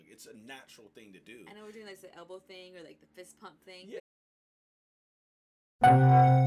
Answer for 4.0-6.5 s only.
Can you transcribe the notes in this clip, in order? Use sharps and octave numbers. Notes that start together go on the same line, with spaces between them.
C3 F#5